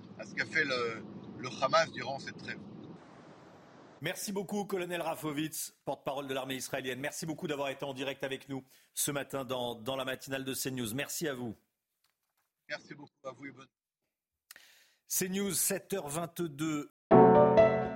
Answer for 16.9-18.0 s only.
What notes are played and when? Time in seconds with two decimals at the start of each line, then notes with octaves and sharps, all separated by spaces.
17.11 C3 F#3 A3 E5
17.35 D5
17.57 E5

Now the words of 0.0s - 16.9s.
à ce qu'a fait le Hamas durant cette trêve. Merci beaucoup, colonel Rafovitz, porte-parole de l'armée israélienne. Merci beaucoup d'avoir été en direct avec nous ce matin dans, dans la matinale de CNews. Merci à vous. Merci beaucoup à vous et bonne CNews, 7h22.